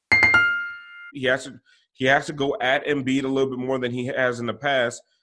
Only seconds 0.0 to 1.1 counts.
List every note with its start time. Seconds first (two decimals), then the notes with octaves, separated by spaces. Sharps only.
0.12 C7
0.23 C7
0.34 F6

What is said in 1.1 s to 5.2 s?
He has to he has to go at Embiid a little bit more than he has in the past.